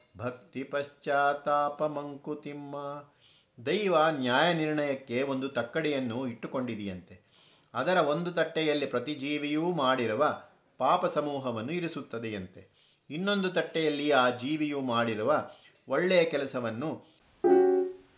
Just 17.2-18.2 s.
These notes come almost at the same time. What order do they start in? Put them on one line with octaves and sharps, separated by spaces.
G4 C#4 F#4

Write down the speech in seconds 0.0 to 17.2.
ಭಕ್ತಿ ಪಶ್ಚಾತ್ತಾಪ ಮಂಕುತಿಮ್ಮ. ದೈವ ನ್ಯಾಯ ನಿರ್ಣಯಕ್ಕೆ ಒಂದು ತಕ್ಕಡಿಯನ್ನು ಇಟ್ಟುಕೊಂಡಿದೆಯಂತೆ. ಅದರ ಒಂದು ತಟ್ಟೆಯಲ್ಲಿ ಪ್ರತಿ ಜೀವಿಯೂ ಮಾಡಿರುವ ಪಾಪ ಸಮೂಹವನ್ನು ಇರಿಸುತ್ತದೆಯಂತೆ. ಇನ್ನೊಂದು ತಟ್ಟೆಯಲ್ಲಿ ಆ ಜೀವಿಯು ಮಾಡಿರುವ ಒಳ್ಳೆಯ ಕೆಲಸವನ್ನು